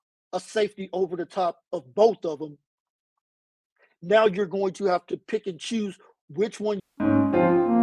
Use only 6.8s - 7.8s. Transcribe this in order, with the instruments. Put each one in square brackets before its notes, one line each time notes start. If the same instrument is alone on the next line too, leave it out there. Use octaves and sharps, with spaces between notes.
[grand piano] G#2 [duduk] C#4
[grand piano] F3 C4 F4
[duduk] A#3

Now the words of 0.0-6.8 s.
a safety over the top of both of them. Now you're going to have to pick and choose which one